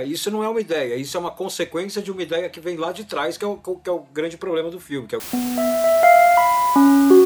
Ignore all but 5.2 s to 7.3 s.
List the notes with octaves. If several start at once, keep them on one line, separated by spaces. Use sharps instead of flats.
B3
E5
E5
F5
B5
C#4
F#4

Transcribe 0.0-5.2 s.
Isso não é uma ideia, isso é uma consequência de uma ideia que vem lá de trás, que é o, que é o grande problema do filme, que é o